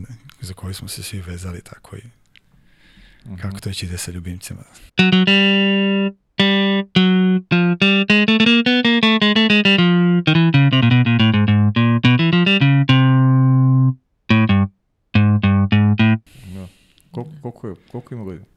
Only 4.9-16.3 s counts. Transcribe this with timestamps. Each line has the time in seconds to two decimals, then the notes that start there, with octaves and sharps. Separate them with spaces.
4.99 F#3
5.12 F#3
5.27 G3
6.40 G3
6.96 F#3
7.52 F3
7.82 G3
8.10 G#3
8.28 A3
8.40 A3
8.46 A#3
8.66 B3
8.85 A#3
9.03 A3
9.22 G#3
9.36 A3
9.50 G#3
9.65 G3
9.78 F3
10.27 D#3
10.35 E3
10.54 C#3
10.73 C3
10.82 A#2
10.91 B2
11.06 A#2
11.19 A2
11.34 G#2
11.48 G#2
11.76 A#2
12.05 B2
12.19 E3
12.33 F3
12.46 G3
12.61 C#3
12.89 C3
14.30 A2
14.49 G2
15.15 G#2
15.43 G2
15.72 G#2
15.99 A2